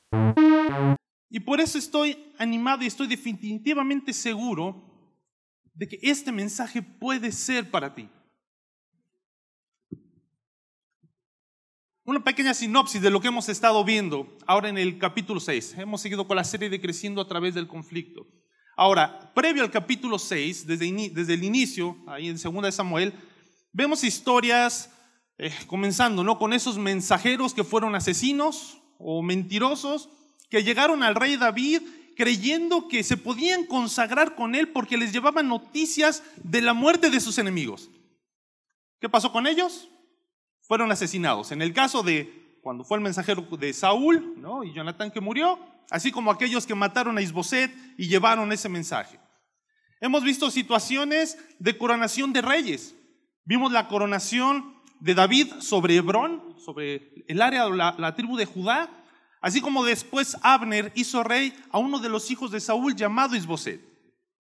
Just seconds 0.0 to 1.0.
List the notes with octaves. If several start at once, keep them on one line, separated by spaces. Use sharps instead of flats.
A2
D#4
C#3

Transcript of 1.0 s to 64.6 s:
Y por eso estoy animado y estoy definitivamente seguro de que este mensaje puede ser para ti. Una pequeña sinopsis de lo que hemos estado viendo ahora en el capítulo 6. Hemos seguido con la serie de Creciendo a través del conflicto. Ahora, previo al capítulo 6, desde, el inicio, ahí en 2 de Samuel, vemos historias eh, comenzando ¿no? con esos mensajeros que fueron asesinos o mentirosos, que llegaron al rey David creyendo que se podían consagrar con él porque les llevaban noticias de la muerte de sus enemigos. ¿Qué pasó con ellos? fueron asesinados. En el caso de cuando fue el mensajero de Saúl ¿no? y Jonatán que murió, así como aquellos que mataron a Isboset y llevaron ese mensaje. Hemos visto situaciones de coronación de reyes. Vimos la coronación de David sobre Hebrón, sobre el área de la, tribu de Judá, así como después Abner hizo rey a uno de los hijos de Saúl llamado Isboset.